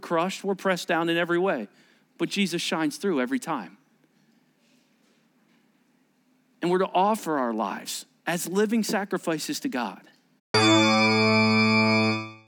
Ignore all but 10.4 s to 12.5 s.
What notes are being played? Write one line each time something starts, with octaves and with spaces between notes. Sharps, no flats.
A2 D6 C#7 D#7